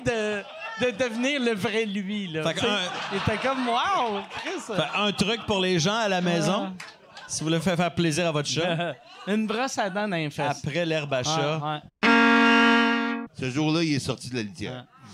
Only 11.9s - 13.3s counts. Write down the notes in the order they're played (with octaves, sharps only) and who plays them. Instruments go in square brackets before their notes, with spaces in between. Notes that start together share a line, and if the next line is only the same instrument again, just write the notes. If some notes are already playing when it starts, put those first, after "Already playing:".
[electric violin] A#3 C#4